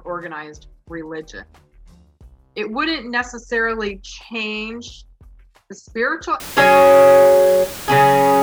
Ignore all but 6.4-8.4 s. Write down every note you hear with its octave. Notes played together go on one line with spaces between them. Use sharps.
F#3 C#4 G#4 C#5
C#3 F#3 C#4 G#4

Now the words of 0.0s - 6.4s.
organized religion it wouldn't necessarily change the spiritual